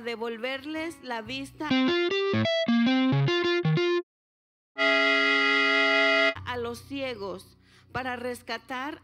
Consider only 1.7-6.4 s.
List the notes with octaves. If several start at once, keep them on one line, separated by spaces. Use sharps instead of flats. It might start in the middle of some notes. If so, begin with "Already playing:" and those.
C4
F4
G4
A2
E5
A#3
C4
C#3
F4
F4
D#3
F4
C#4 G#4 E5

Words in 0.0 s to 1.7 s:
devolverles la vista